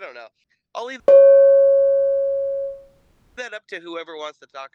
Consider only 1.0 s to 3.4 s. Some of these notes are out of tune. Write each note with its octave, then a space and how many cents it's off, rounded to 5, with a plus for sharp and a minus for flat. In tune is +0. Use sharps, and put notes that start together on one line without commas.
C#5 -10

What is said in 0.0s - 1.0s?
I don't know. I'll leave